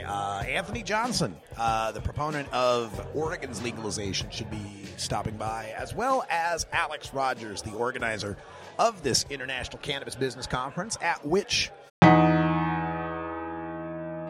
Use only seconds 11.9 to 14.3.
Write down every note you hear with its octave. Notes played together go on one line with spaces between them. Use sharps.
E2 D#4 F#5 B6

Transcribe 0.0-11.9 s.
Uh, Anthony Johnson, uh, the proponent of Oregon's legalization, should be stopping by, as well as Alex Rogers, the organizer of this International Cannabis Business Conference, at which